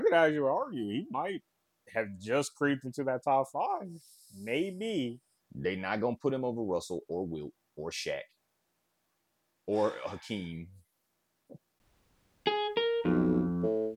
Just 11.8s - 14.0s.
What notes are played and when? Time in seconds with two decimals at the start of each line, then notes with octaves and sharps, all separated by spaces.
12.47 G#4
12.77 A#4
13.05 B1 F2
13.63 A2